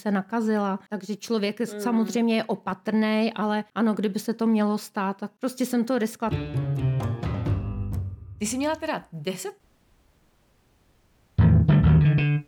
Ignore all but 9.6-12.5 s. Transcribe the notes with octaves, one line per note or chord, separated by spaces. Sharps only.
E2 A2 D#3
D3 G3 A3
A1 D#2 D#3 F#3
D3 D#3
D3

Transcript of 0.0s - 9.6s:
se nakazila. Takže člověk samozřejmě je opatrný, ale ano, kdyby se to mělo stát, tak prostě jsem to riskla. Ty jsi měla teda 10